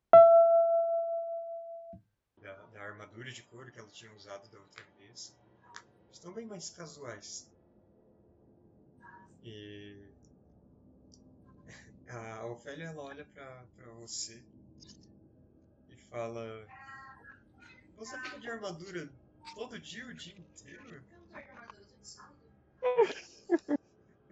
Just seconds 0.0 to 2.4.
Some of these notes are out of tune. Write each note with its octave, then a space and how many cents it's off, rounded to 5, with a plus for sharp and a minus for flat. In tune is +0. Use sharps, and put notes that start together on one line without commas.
E5 +25